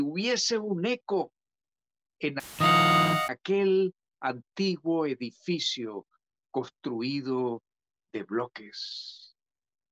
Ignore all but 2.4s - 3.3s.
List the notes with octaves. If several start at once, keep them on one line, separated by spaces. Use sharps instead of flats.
D#3 F3 D#5 F5 F#5 D#6